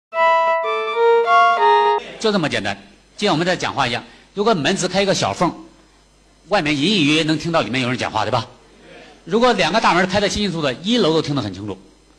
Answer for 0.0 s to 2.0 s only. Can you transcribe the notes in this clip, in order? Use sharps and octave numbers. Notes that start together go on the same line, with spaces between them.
E5 B5
A4 D6
A#4
F5 C#6
G#4 A#5